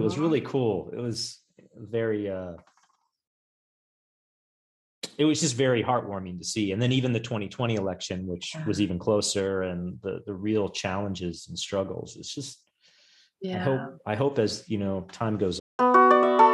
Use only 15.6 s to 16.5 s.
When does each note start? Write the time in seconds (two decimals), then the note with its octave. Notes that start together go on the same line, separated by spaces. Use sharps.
15.79 B3
15.94 F#4
16.10 D5
16.23 E5
16.39 A4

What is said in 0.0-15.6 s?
was really cool it was very uh it was just very heartwarming to see and then even the 2020 election which yeah. was even closer and the the real challenges and struggles it's just yeah. i hope i hope as you know time goes